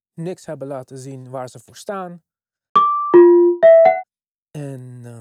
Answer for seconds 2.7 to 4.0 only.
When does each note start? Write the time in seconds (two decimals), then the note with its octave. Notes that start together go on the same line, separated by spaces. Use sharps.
2.76 D6
3.14 F4
3.63 E5
3.85 F#5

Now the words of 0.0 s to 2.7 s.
Niks hebben laten zien waar ze voor staan.